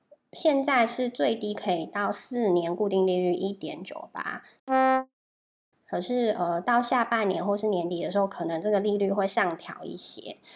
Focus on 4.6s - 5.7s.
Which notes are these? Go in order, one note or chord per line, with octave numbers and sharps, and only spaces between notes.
C4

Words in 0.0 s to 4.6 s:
现在是最低可以到四年固定利率一点九八，